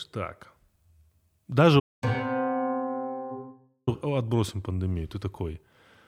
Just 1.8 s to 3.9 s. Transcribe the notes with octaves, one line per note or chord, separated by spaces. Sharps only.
C3 B3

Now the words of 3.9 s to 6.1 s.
отбросим пандемию, ты такой,